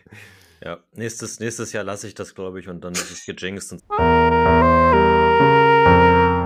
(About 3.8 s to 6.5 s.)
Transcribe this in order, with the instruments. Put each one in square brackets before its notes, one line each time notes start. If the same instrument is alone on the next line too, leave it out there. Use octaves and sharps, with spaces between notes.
[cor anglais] G#4
[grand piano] E2 [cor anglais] A#4
[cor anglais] A#4
[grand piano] E2
[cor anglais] C5
[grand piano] G3 [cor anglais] A#4
[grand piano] C#3
F2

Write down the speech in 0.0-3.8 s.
ja, nächstes, nächstes Jahr lasse ich das, glaube ich, und dann ist es gejinxt und